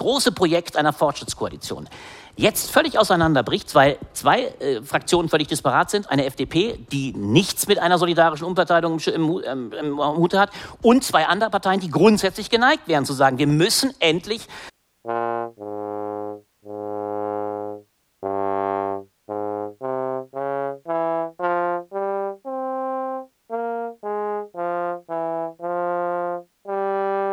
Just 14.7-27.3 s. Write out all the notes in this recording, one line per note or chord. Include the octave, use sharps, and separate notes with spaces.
A#2
G#2
G#2
G2
G#2
C3
C#3
E3
F3
G3
C4
A#3
G#3
F3
E3
F3
G3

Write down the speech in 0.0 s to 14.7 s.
große Projekt einer Fortschrittskoalition, jetzt völlig auseinanderbricht, weil zwei äh, Fraktionen völlig disparat sind. Eine FDP, die nichts mit einer solidarischen Umverteilung im, im, ähm, im Hute hat und zwei andere Parteien, die grundsätzlich geneigt wären zu sagen, wir müssen endlich